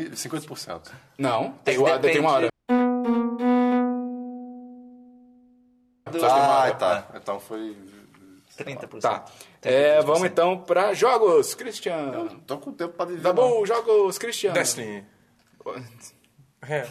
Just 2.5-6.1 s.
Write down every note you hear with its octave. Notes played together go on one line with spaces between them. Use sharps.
B3
A#3
B3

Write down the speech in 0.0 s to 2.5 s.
Vi 50%. Não, tem, tem uma hora.